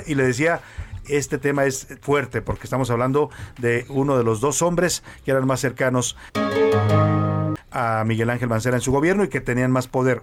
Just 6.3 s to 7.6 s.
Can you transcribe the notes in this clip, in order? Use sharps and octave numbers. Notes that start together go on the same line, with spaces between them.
G#3 C#4
C#4 A4
G#2
G#2 D#3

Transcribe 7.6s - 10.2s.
a Miguel Ángel Mancera en su gobierno y que tenían más poder.